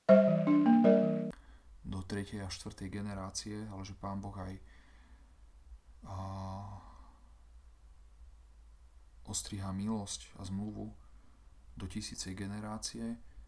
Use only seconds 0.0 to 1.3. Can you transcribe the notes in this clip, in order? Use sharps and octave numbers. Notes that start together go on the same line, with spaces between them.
G3 C5 E5
E3
D4
A#3
G3 A#4 D5
E3